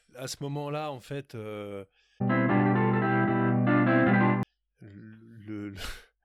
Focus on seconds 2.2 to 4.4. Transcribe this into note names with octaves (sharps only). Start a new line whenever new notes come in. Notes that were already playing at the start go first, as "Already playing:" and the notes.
Already playing: B2 G3
C4 E4
B2 G3 D4 F4
G4
F4 A4
A4
E4 G4
B2 G3 E4 G4
D4 F4
C4 E4
B2 G3 F4
G4
D4 F4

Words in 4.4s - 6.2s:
le, le,